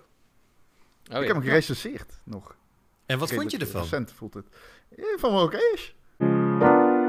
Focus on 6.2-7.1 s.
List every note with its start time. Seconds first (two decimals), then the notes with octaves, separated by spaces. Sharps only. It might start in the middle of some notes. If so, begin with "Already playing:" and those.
Already playing: C#3 F3 G#3
6.60 B3 D4 F4 A#4 D5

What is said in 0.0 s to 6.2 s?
Oh, ik ja. heb hem gerecenseerd nog. En wat vond je ervan? Recent voelt het. Ja, ik vond hem oké is.